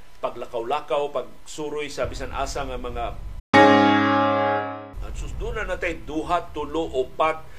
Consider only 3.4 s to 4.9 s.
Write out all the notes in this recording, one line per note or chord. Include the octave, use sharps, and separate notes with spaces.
G#2 C#4 G#5 A#6 C#7